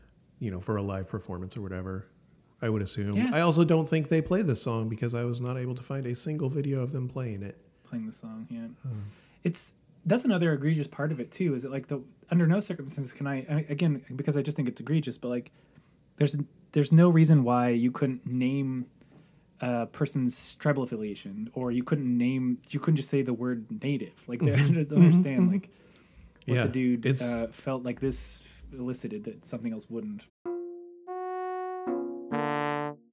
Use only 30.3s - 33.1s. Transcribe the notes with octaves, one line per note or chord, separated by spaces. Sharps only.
F4
F#4
B3 C#4 F4
D3 A#3